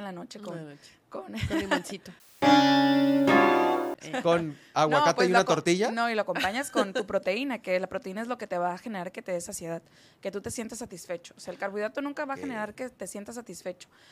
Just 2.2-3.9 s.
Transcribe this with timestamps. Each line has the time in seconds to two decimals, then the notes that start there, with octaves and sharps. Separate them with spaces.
2.42 C#3 C#4 D4
3.27 B2 G3 D#4 F4